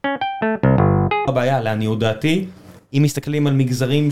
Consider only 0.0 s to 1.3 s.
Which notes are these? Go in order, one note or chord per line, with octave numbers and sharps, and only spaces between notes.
C#4
G5
A3
C2
G1
G#4